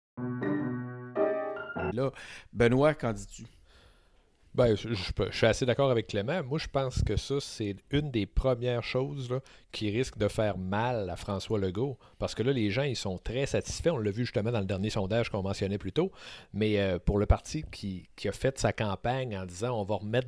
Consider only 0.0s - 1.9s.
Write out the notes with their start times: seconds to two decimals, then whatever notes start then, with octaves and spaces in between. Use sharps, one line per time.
0.17 B2
0.41 D3 G3 D5 A#6
0.60 B2
1.15 C#4 D#4 G4 G#4 D5 D#5
1.56 F6
1.76 F2 E3 F#4 F6 E7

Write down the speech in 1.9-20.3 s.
là. Benoît, qu'en dis-tu? Ben, je, suis assez d'accord avec Clément. Moi, je pense que ça, c'est une des premières choses qui risque de faire mal à François Legault. Parce que là, les gens, ils sont très satisfaits. On l'a vu justement dans le dernier sondage qu'on mentionnait plus tôt. Mais euh, pour le parti qui, a fait sa campagne en disant on va remettre